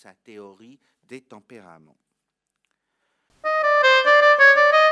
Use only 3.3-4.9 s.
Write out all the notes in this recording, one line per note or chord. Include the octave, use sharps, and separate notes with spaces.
D#5
D5
C5
D5
D5
C#5
D5
D#5